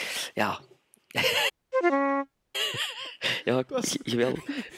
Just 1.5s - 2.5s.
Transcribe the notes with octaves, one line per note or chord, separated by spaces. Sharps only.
C5
F4
C#4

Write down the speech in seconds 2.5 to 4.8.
ja, was- jawel.